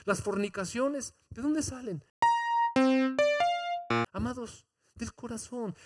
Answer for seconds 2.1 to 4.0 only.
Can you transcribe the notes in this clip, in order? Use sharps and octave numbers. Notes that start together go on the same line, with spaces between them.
A#5
C4
D5
F5
A#2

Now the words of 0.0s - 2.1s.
Las fornicaciones, ¿de dónde salen?